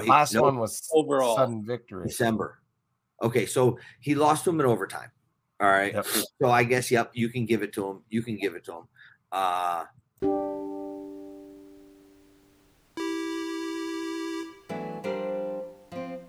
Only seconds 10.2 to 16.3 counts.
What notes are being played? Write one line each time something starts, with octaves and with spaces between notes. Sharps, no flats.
D4 G4
E4 G4
E3 F#3 A3 B3 D4
F3 G3 D4 G4 A#4 C5
F3 C4